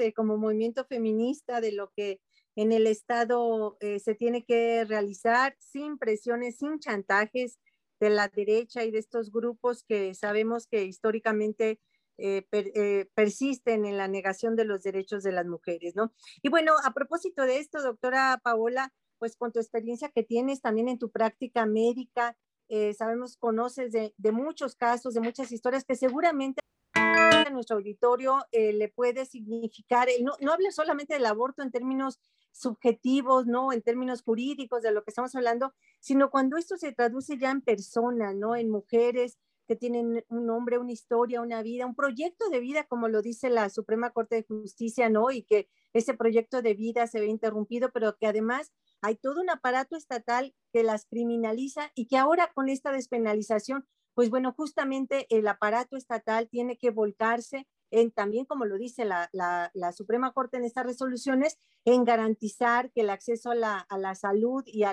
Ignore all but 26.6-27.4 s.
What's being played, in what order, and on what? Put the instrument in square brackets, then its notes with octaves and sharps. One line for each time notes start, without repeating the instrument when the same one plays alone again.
[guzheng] A3 [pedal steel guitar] E4
[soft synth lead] E5 [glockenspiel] G#6 D#7
[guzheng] D#4 [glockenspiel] F#7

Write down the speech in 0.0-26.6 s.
eh, como movimiento feminista de lo que en el Estado se tiene que realizar sin presiones, sin chantajes, de la derecha y de estos grupos que sabemos que históricamente eh, eh, persisten en la negación de los derechos de las mujeres, ¿no? Y bueno, a propósito de esto, doctora Paola, pues con tu experiencia que tienes también en tu práctica médica, eh, sabemos, conoces de, muchos casos, de muchas historias que seguramente